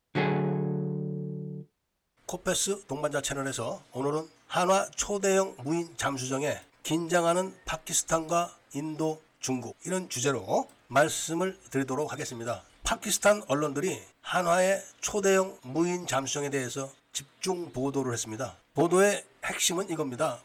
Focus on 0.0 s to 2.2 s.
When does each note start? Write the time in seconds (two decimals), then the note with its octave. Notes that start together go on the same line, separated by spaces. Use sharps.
0.15 D3 F#3 A3 G#4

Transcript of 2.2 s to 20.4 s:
코페스 동반자 채널에서 오늘은 한화 초대형 무인 잠수정에 긴장하는 파키스탄과 인도, 중국 이런 주제로 말씀을 드리도록 하겠습니다. 파키스탄 언론들이 한화의 초대형 무인 잠수정에 대해서 집중 보도를 했습니다. 보도의 핵심은 이겁니다.